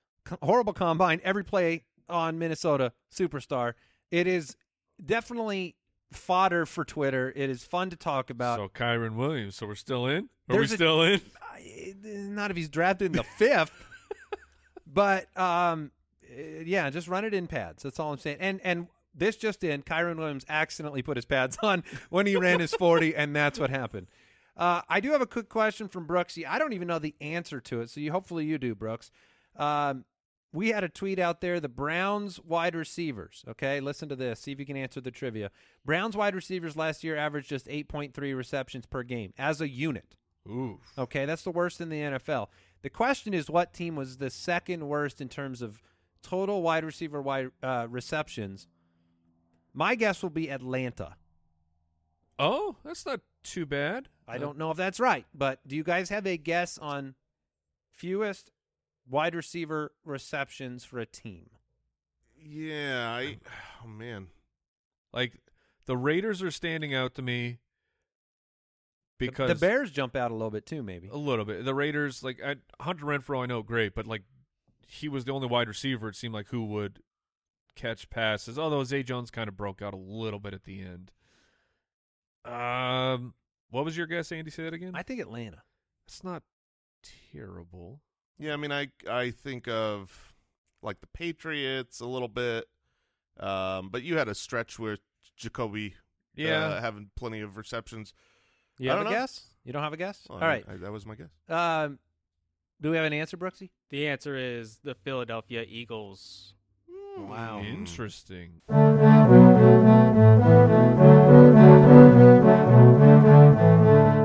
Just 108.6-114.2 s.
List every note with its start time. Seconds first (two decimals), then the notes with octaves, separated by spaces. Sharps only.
108.71 D3 A3
109.00 D3 A3
109.28 B2 F#3 B3
109.56 B2 A3
109.85 B2 A3
110.13 A2 A3
110.41 A2 E3 B3
110.70 B2 A3
110.99 D3 F#3 A3
111.27 D3 B3
111.56 D3 F#3 A3
111.84 D3 F#3 B3
112.13 B2 B3
112.41 D3 F#3 A3
112.70 B2 A3
112.98 D3 A3
113.26 D3 A3
113.55 A2 E3 A3
113.84 D3 A3